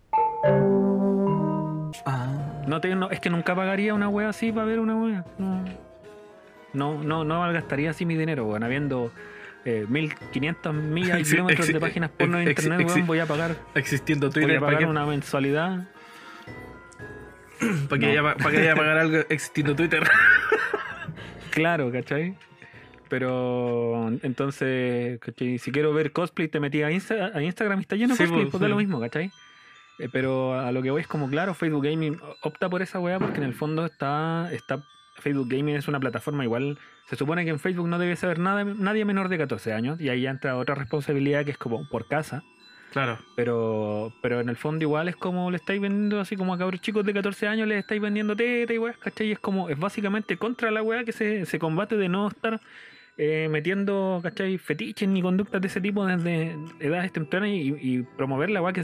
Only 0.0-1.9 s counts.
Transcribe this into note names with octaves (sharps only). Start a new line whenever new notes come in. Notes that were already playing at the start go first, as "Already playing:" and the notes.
A#4 A5
C#3 G3 G4 C5 D5
B3 D5
D#3 D#4 B5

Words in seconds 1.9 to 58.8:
Ah. No tengo, es que nunca pagaría una wea así para ver una wea. No, no, no, no malgastaría así mi dinero, weón. Habiendo eh, 1500 millas y kilómetros de páginas porno en internet, weón. Voy a pagar, Existiendo voy Twitter, a ¿para pagar una mensualidad. para que no. haya- para que pagar algo existiendo Twitter? Claro, ¿cachai? Pero entonces, ¿cachai? si quiero ver cosplay, te metí a, Insta- a Instagram y está lleno de Sí, cosplay, pues, pues da sí. lo mismo, ¿cachai? Eh, pero a lo que voy es como, claro, Facebook Gaming opta por esa weá porque en el fondo está, está. Facebook Gaming es una plataforma igual. Se supone que en Facebook no debe saber nada, nadie menor de 14 años y ahí ya entra otra responsabilidad que es como por casa. Claro. Pero, pero en el fondo igual es como le estáis vendiendo así como a cabros chicos de 14 años les estáis vendiendo teta y weas, ¿cachai? Y es como, es básicamente contra la weá que se, se combate de no estar eh, metiendo, ¿cachai? Fetiches ni conductas de ese tipo desde edades tempranas y, y promover la weá que